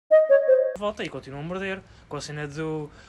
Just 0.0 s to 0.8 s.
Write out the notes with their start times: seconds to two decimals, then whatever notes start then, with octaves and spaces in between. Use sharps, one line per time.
0.11 D#5
0.30 C#5
0.48 C5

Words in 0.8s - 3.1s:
volta e continuam a morder. Com a cena do